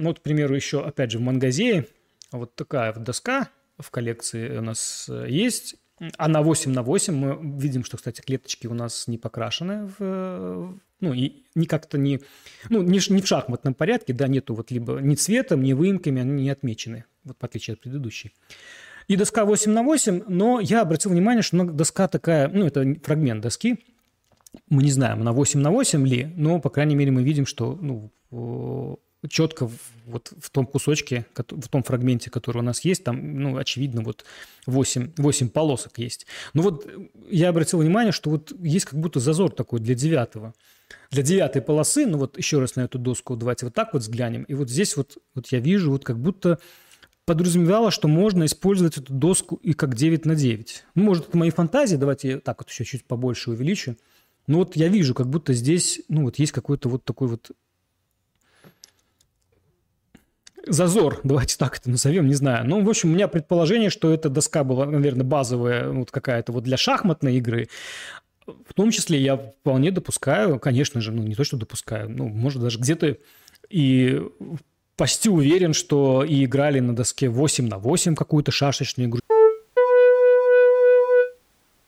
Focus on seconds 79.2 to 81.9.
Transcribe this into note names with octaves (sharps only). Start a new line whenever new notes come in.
A4
B4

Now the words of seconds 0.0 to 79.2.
Ну, вот, к примеру, еще, опять же, в Мангазее вот такая вот доска в коллекции у нас э, есть. А на 8 на 8 мы видим, что, кстати, клеточки у нас не покрашены в, ну, и не как-то не, ну, не, не в шахматном порядке, да, нету вот либо ни цветом, ни выемками, они не отмечены, вот в отличие от предыдущей. И доска 8 на 8, но я обратил внимание, что доска такая, ну, это фрагмент доски, мы не знаем, на 8 на 8 ли, но, по крайней мере, мы видим, что ну, четко вот в том кусочке, в том фрагменте, который у нас есть, там, ну, очевидно, вот 8, 8 полосок есть. Но вот я обратил внимание, что вот есть как будто зазор такой для девятого. Для девятой полосы, ну вот еще раз на эту доску давайте вот так вот взглянем. И вот здесь вот, вот я вижу вот как будто подразумевало, что можно использовать эту доску и как 9 на 9. Ну, может, это мои фантазии, давайте я так вот еще чуть побольше увеличу. Но вот я вижу, как будто здесь, ну вот есть какой-то вот такой вот зазор, давайте так это назовем, не знаю. Ну, в общем, у меня предположение, что эта доска была, наверное, базовая, вот какая-то вот для шахматной игры. В том числе я вполне допускаю, конечно же, ну, не то, что допускаю, ну, может, даже где-то и почти уверен, что и играли на доске 8 на 8 какую-то шашечную игру.